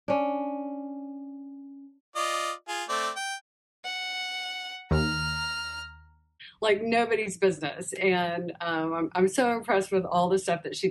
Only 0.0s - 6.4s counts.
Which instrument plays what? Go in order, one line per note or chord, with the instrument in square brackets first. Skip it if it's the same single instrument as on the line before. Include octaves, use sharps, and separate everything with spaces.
[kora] C#4 D4
[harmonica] F4 D5 D#5
F4 G#4
A3 C4 D5
G5
[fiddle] F#5
[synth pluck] D#2 [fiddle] A#5 F6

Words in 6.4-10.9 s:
like nobody's business, and um, I'm, I'm so impressed with all the stuff that she